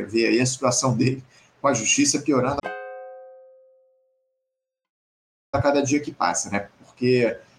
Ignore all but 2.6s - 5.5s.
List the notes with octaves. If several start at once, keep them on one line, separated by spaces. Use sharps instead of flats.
G#4 C5 F#5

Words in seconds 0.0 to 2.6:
vê aí a situação dele com a justiça piorando